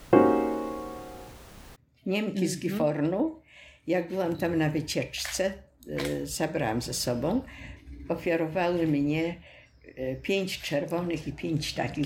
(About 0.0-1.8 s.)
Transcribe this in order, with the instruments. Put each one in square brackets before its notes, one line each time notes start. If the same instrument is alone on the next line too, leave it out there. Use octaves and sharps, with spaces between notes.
[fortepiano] A#3 C#4 D#4 F#4 G4 C5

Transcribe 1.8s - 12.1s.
Niemki z Gifornu. Jak byłam tam na wycieczce, y, zabrałam ze sobą, ofiarowały mnie y, pięć czerwonych i pięć takich.